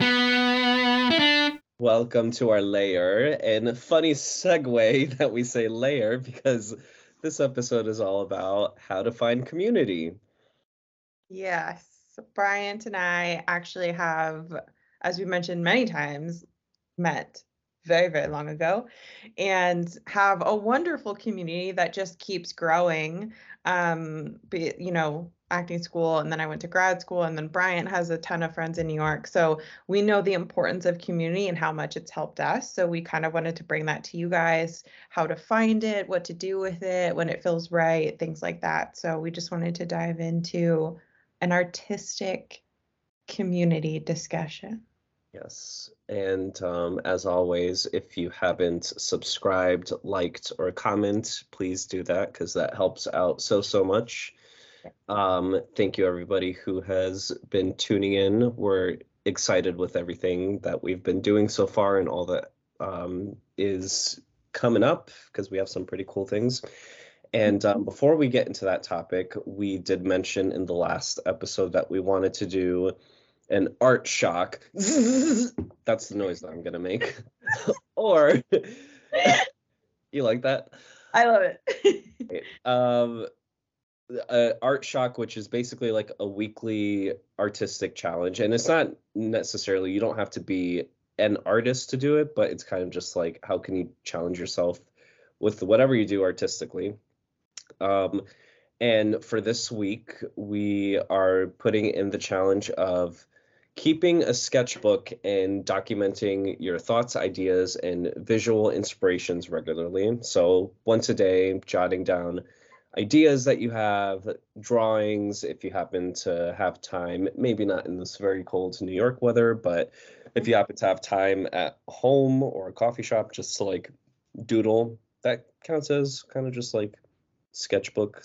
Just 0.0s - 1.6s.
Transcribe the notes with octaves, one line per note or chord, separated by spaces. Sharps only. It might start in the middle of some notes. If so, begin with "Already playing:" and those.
B3
E4
D4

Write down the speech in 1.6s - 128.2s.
Welcome to our layer. And a funny segue that we say layer because this episode is all about how to find community. Yes. Bryant and I actually have, as we mentioned many times, met very, very long ago and have a wonderful community that just keeps growing. Um, you know, acting school and then I went to grad school and then Bryant has a ton of friends in New York. So we know the importance of community and how much it's helped us. So we kind of wanted to bring that to you guys, how to find it, what to do with it when it feels right, things like that. So we just wanted to dive into an artistic community discussion. Yes. And um, as always, if you haven't subscribed, liked, or comment, please do that because that helps out so, so much. Um, thank you, everybody who has been tuning in. We're excited with everything that we've been doing so far and all that um, is coming up because we have some pretty cool things. And um, before we get into that topic, we did mention in the last episode that we wanted to do an art shock. That's the noise that I'm gonna make. or you like that? I love it. um, uh, art shock which is basically like a weekly artistic challenge. And it's not necessarily you don't have to be an artist to do it but it's kind of just like how can you challenge yourself with whatever you do artistically? Um, and for this week we are putting in the challenge of keeping a sketchbook and documenting your thoughts ideas and visual inspirations regularly. So once a day jotting down ideas that you have, drawings, if you happen to have time, maybe not in this very cold New York weather, but if you happen to have time at home or a coffee shop just to like doodle, that counts as kind of just like sketchbook